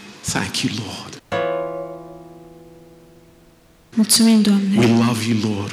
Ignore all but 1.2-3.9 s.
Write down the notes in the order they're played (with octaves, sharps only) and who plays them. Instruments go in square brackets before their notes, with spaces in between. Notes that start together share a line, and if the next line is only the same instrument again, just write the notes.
[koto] E3 B3 F4 C#5